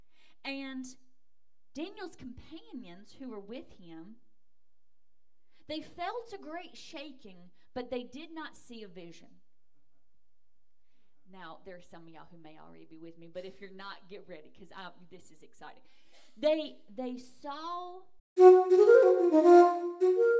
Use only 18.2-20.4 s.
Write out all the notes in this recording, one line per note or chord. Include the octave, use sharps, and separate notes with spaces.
F#4
F#4
G#4
A#4
C5
F#4
F4
D#4
F4
F#4
A#4